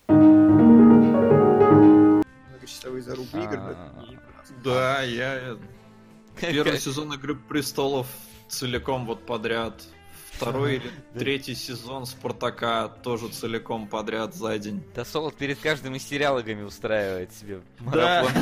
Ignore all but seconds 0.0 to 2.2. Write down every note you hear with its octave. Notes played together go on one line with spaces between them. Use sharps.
G#2 D#3 D#4
G#2 D#4
D#3
A#3
A#4
G#4
G#2 D#3 A#4
C#5
A#4
G#2 D#3 G#4
F#4
G#4
G#2 D#3